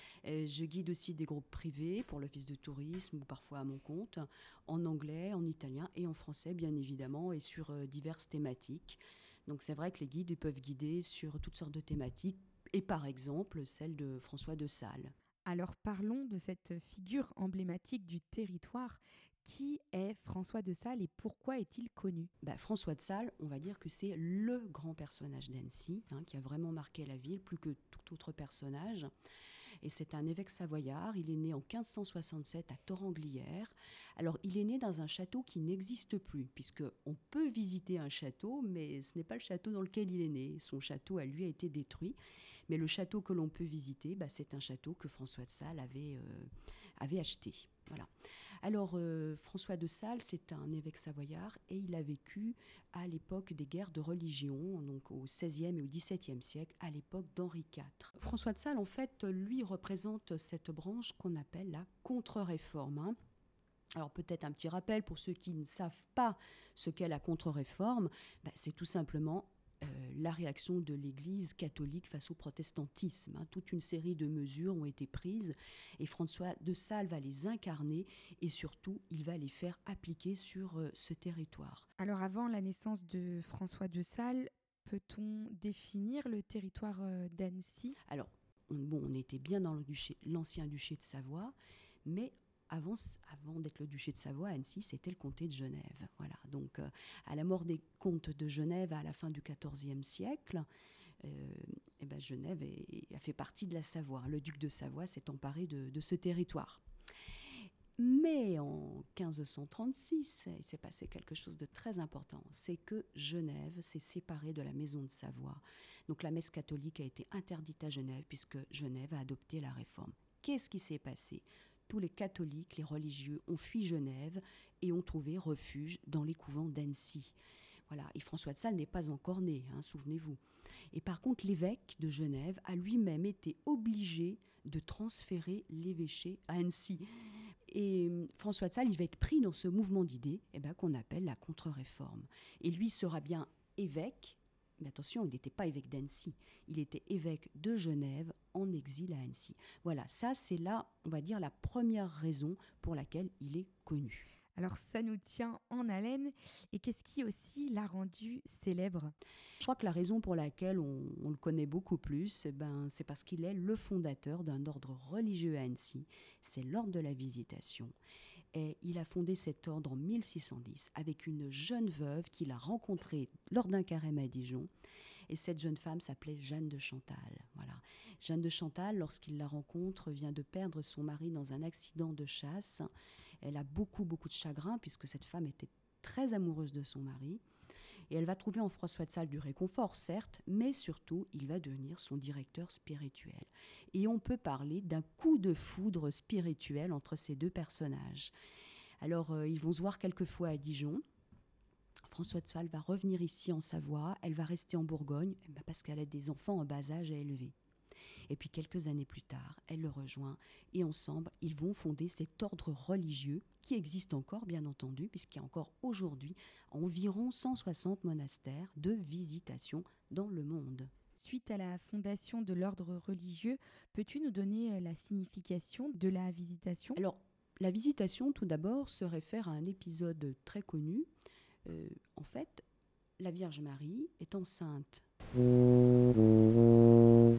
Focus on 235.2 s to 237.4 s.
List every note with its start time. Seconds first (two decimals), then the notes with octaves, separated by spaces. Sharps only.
235.35 B2
236.14 A2
236.53 A#2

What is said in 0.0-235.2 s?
je guide aussi des groupes privés pour l'Office de tourisme ou parfois à mon compte, en anglais, en italien et en français, bien évidemment, et sur euh, diverses thématiques. Donc c'est vrai que les guides peuvent guider sur toutes sortes de thématiques, et par exemple celle de François de Sales. Alors parlons de cette figure emblématique du territoire. Qui est François de Sales et pourquoi est-il connu? Bah, François de Sales, on va dire que c'est le grand personnage d'Annecy, hein, qui a vraiment marqué la ville, plus que tout autre personnage et c'est un évêque savoyard. Il est né en 1567 à Toranglière. Alors, il est né dans un château qui n'existe plus, puisque on peut visiter un château, mais ce n'est pas le château dans lequel il est né. Son château, à lui, a été détruit. Mais le château que l'on peut visiter, bah, c'est un château que François de Sales avait, euh, avait acheté. Voilà. Alors, euh, François de Sales, c'est un évêque savoyard et il a vécu à l'époque des guerres de religion, donc au XVIe et au XVIIe siècle, à l'époque d'Henri IV. François de Sales, en fait, lui représente cette branche qu'on appelle la contre-réforme. Hein. Alors peut-être un petit rappel pour ceux qui ne savent pas ce qu'est la contre-réforme, bah, c'est tout simplement euh, la réaction de l'Église catholique face au protestantisme. Hein. Toute une série de mesures ont été prises et François de Sales va les incarner et surtout il va les faire appliquer sur euh, ce territoire. Alors avant la naissance de François de Sales, peut-on définir le territoire euh, d'Annecy? Alors on, bon, on était bien dans l'ancien duché de Savoie, mais avant, d'être le duché de Savoie, Annecy, c'était le comté de Genève. Voilà. Donc, euh, à la mort des comtes de Genève à la fin du XIVe siècle, euh, eh ben, Genève a fait partie de la Savoie. Le duc de Savoie s'est emparé de, ce territoire. Mais en 1536, il s'est passé quelque chose de très important. C'est que Genève s'est séparée de la maison de Savoie. Donc la messe catholique a été interdite à Genève puisque Genève a adopté la réforme. Qu'est-ce qui s'est passé? Tous les catholiques, les religieux ont fui Genève et ont trouvé refuge dans les couvents d'Annecy. Voilà. Et François de Sales n'est pas encore né, hein, souvenez-vous. Et par contre, l'évêque de Genève a lui-même été obligé de transférer l'évêché à Annecy. Et hum, François de Sales, il va être pris dans ce mouvement d'idées eh ben, qu'on appelle la contre-réforme. Et lui sera bien évêque, attention, il n'était pas évêque d'Annecy, il était évêque de Genève en exil à Annecy. Voilà, ça c'est là, on va dire, la première raison pour laquelle il est connu. Alors ça nous tient en haleine. Et qu'est-ce qui aussi l'a rendu célèbre? Je crois que la raison pour laquelle on, le connaît beaucoup plus, eh ben, c'est parce qu'il est le fondateur d'un ordre religieux à Annecy. C'est l'ordre de la Visitation. Et il a fondé cet ordre en 1610 avec une jeune veuve qu'il a rencontrée lors d'un carême à Dijon. Et cette jeune femme s'appelait Jeanne de Chantal. Jeanne de Chantal, lorsqu'il la rencontre, vient de perdre son mari dans un accident de chasse. Elle a beaucoup, beaucoup de chagrin puisque cette femme était très amoureuse de son mari. Et elle va trouver en François de Sales du réconfort, certes, mais surtout, il va devenir son directeur spirituel. Et on peut parler d'un coup de foudre spirituel entre ces deux personnages. Alors, euh, ils vont se voir quelquefois à Dijon. François de Sales va revenir ici en Savoie, elle va rester en Bourgogne, eh ben, parce qu'elle a des enfants en bas âge à élever. Et puis quelques années plus tard, elle le rejoint. Et ensemble, ils vont fonder cet ordre religieux qui existe encore, bien entendu, puisqu'il y a encore aujourd'hui environ 160 monastères de visitation dans le monde. Suite à la fondation de l'ordre religieux, peux-tu nous donner euh, la signification de la visitation? Alors, la visitation, tout d'abord, se réfère à un épisode très connu. Euh, en fait, la Vierge Marie est enceinte